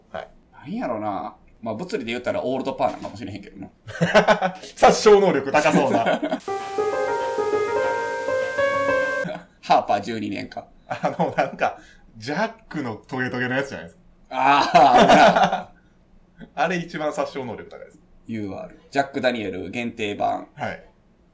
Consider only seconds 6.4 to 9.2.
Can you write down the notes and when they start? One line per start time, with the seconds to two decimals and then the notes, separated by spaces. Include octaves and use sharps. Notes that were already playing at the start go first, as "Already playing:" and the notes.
6.48 G4
6.78 G#4
6.93 C5
7.08 A#4
7.38 G#4
7.53 G#4
7.68 A#4
7.76 C5
7.84 A#4
8.28 C5
8.58 C#5
8.73 C#5
8.88 C5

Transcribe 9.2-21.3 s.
ハーパー12年か。あの、なんか、ジャックのトゲトゲのやつじゃないですか。ああ、あれ一番殺傷能力高いです。UR。ジャック・ダニエル限定版。はい。